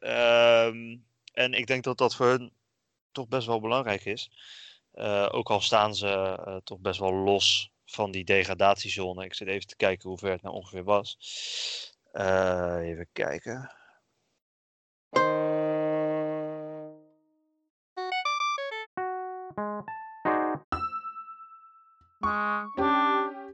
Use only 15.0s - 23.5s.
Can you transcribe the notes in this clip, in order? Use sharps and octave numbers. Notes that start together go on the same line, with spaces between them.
D#3 C5
F#4
F#5
D6
D6
C#5
A4
F#4
G#3
A5
D#4 F#4 G#4 C5 D5
E6
G#3 C#6
C#4 D4 G4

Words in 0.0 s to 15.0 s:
Ehm, en ik denk dat dat voor hun toch best wel belangrijk is. Ook al staan ze toch best wel los van die degradatiezone. Ik zit even te kijken hoe ver het nou ongeveer was. Even kijken.